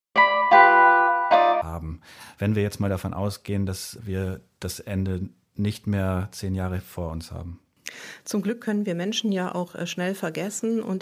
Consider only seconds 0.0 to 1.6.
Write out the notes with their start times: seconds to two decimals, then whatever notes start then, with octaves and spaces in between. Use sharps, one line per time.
0.16 D5 B5
0.51 F4 G4 B4
1.31 D#4 F4 D5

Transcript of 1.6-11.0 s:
haben? Wenn wir jetzt mal davon ausgehen, dass wir das Ende nicht mehr zehn Jahre vor uns haben. Zum Glück können wir Menschen ja auch äh, schnell vergessen und